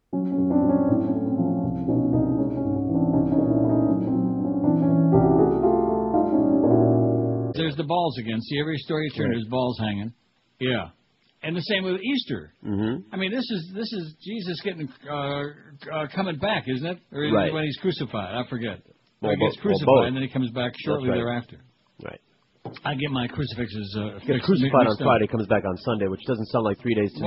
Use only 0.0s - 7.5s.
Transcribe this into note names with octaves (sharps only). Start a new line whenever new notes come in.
F#3 C#4
C#4
F#2
C4 D4
F#3
C#4
A2 C4 D4
C#4
A3
C4
F3
C#4
C2
B2 C#4 D#4
C2 C#4 D#4
G#3 C#4
C#4
G#2
C#4
E3
C4 D4
C2 C#4 D#4
C#4 D#4
A#2
D4 E4
A3 E4
C#4 D#4
F#3 C#4
C4
F#3
G2
C#4
E3 C4 D4
C#4
E3
C2 G4
E4 F#4
A3 F#4 G#4
A3 F4 G4
A3
G3 D#4 F4
C#4 D#4
G3
C#4
A#2
E4 F#4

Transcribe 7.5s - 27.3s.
there, There's the balls again. See, every story you turn, Right. there's balls hanging. Yeah, and the same with Easter. Mm-hmm. I mean, this is this is Jesus getting uh, uh, coming back, isn't it? Or is Right. it when he's crucified? I forget. Well, he gets bo- well, crucified and then he comes back shortly right. thereafter. Right. I get my crucifixes uh, got crucified on. Friday, comes back on Sunday, which doesn't sound like three days to me.